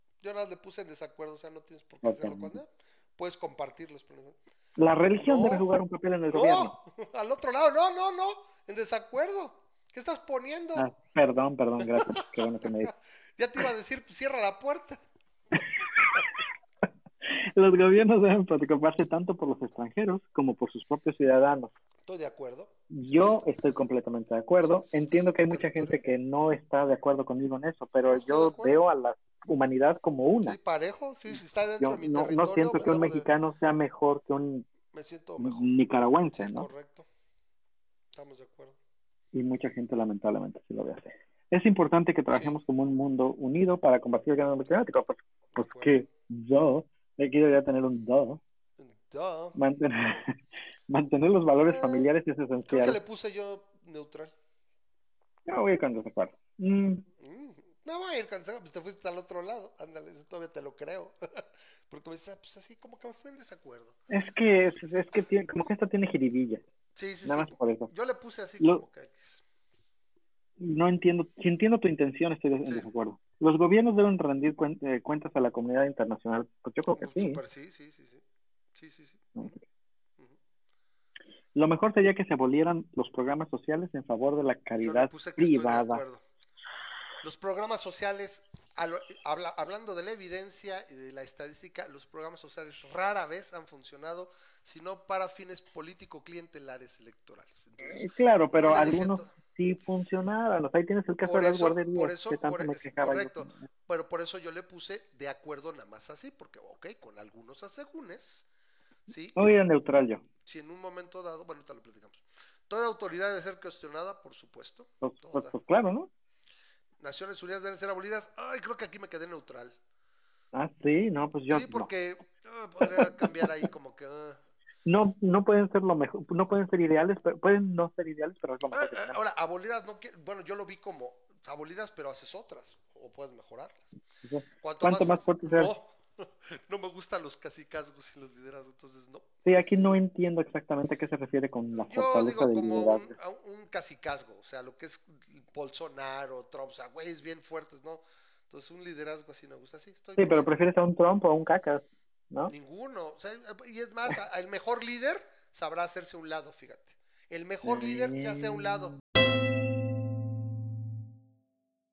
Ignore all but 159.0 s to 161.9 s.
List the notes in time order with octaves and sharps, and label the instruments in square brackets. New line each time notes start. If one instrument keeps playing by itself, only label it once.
[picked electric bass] A2 A3 B3 [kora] C4 [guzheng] E5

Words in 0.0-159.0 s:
yo nada le puse en desacuerdo, o sea, no tienes por qué hacerlo con Totalmente. Puedes compartirlos, pero. La religión debe jugar un papel en el gobierno. No, al otro lado, no, no, no, en desacuerdo. ¿Qué estás poniendo? Ah, perdón, perdón, gracias. Qué bueno que me dices. Ya te iba a decir, pues cierra la puerta. Los gobiernos deben preocuparse tanto por los extranjeros como por sus propios ciudadanos. Estoy de acuerdo. Yo estoy completamente de acuerdo. Sí, sí, Entiendo que hay mucha gente que no está de acuerdo conmigo en eso, pero No, yo veo a la humanidad como una. Sí, parejo, sí, si está dentro Yo de mi no, territorio. no siento que un de- mexicano sea mejor que un Me siento mejor. nicaragüense, Sí, ¿no? correcto. Estamos de acuerdo. Y mucha gente lamentablemente sí lo ve así. Es importante que trabajemos como un mundo unido para combatir el cambio climático. Pues, pues que yo, aquí debería tener un do. Duh. Mantener, mantener los valores Eh, familiares es Creo que esencial. le puse yo neutral. Yo voy con desacuerdo. Mm, Mm, voy a ir cansado, pues te fuiste al otro lado. Ándale, eso todavía te lo creo. Porque me dice, pues así como que me fue en desacuerdo. es que, es, es que tiene, como que esta tiene jiribilla. Sí, sí, Nada sí. más por eso. Yo le puse así Lo- como que. No entiendo, si entiendo tu intención, estoy en Sí. desacuerdo. Los gobiernos deben rendir cuen- eh, cuentas a la comunidad internacional. Pues yo creo que sí. Súper, sí, sí, sí, sí. Sí, sí, sí. Ujú. Lo mejor sería que se abolieran los programas sociales en favor de la Yo le caridad puse que estoy de privada. acuerdo. Los programas sociales, lo- habla- hablando de la evidencia y de la estadística, los programas sociales rara vez han funcionado, sino para fines político-clientelares electorales. Entonces, Eh, Claro, pero algunos sí funcionaban. O sea, ahí tienes el caso Por de las guarderías. por eso- que tanto por me es- quejaba yo. correcto. Pero por eso yo le puse de acuerdo nada más así, porque, ok, con algunos asegúnes, ¿sí? Neutral yo. Si en un momento dado, bueno, te lo platicamos. Toda autoridad debe ser cuestionada, por supuesto. Pues, Toda. pues- pues claro, ¿no? Naciones Unidas deben ser abolidas. Ay, creo que aquí me quedé neutral. Ah, sí, no, pues yo. sí, porque ah, podría cambiar ahí como que... ah. No, no, pueden ser lo mejor, no pueden ser ideales, pero, pueden no ser ideales, pero es lo mejor ah. Ahora, abolidas, no bueno, yo lo vi como abolidas, pero haces otras, o puedes mejorarlas. Cuanto, ¿Cuánto más fuerte sea? No, no me gustan los casicazgos y los liderazgos, entonces no. Sí, aquí no entiendo exactamente a qué se refiere con la Yo fortaleza digo como un, un casicazgo, o sea, lo que es Bolsonaro, Trump, o sea, güeyes bien fuertes, ¿no? Entonces un liderazgo así me gusta, sí, estoy Sí, pero prefieres a un Trump o a un Cacas, ¿no? Ninguno, o sea, y es más, el mejor líder sabrá hacerse a un lado, fíjate. El mejor líder se hace a un lado.